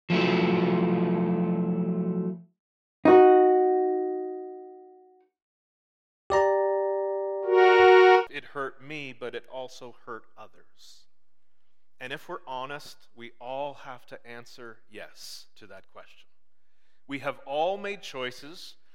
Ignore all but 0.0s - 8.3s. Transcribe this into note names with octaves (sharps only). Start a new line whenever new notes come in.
F3 F#3 A3 E4
D#4 F#4
G4 D5 A#5
F#4 A#4